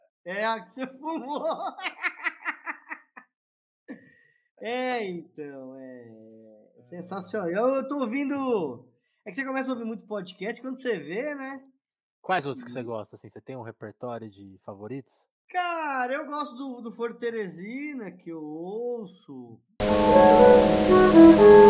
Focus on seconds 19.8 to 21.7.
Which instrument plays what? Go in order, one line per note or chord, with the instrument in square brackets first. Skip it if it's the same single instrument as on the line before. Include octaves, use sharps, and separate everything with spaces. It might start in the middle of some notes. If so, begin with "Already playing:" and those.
Already playing: [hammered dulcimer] G#2
A3
[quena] B4
[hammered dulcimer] F#3 [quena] C#5
[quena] A4
[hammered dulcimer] G#2 [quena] B4
[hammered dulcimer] E3
[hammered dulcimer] G#2 [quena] F#4
[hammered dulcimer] G#2 [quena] E4
[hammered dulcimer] A3 [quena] G#4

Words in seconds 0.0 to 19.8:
É a que você fumou. É, então, é sensacional. Eu, eu tô ouvindo. É que você começa a ouvir muito podcast quando você vê, né? Quais outros que você gosta? Assim, você tem um repertório de favoritos? Cara, eu gosto do, do Foro Teresina, que eu ouço.